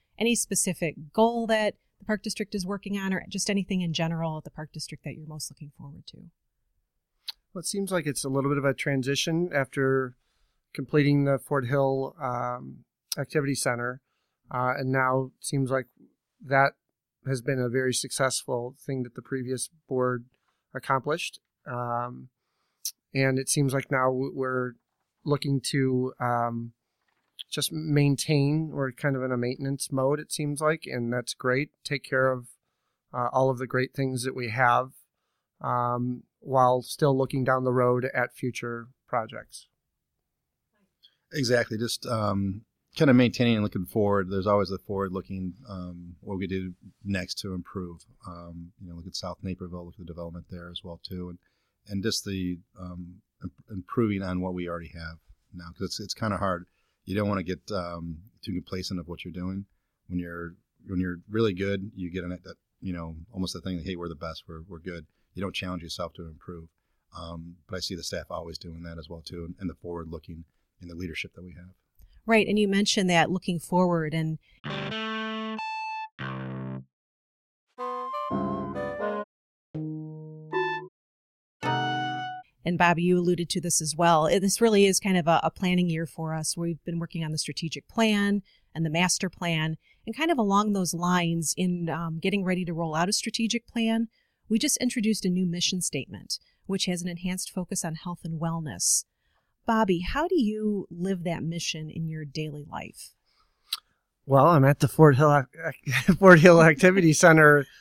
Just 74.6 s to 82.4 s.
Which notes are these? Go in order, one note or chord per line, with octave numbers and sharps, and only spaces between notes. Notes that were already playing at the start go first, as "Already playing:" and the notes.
D2 G3
A3
A5
C2
B3 C6
D5
C#2 G2 C3
B3 D5
C#3 G#3 A#3
D#3
F4 F#4 A5
C3 D#3 A3 D#4 A4 F#5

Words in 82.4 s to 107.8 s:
and Bobby, you alluded to this as well. This really is kind of a, a planning year for us. We've been working on the strategic plan and the master plan, and kind of along those lines, in um, getting ready to roll out a strategic plan, we just introduced a new mission statement, which has an enhanced focus on health and wellness. Bobby, how do you live that mission in your daily life? Well, I'm at the Fort Hill Fort Hill Activity Center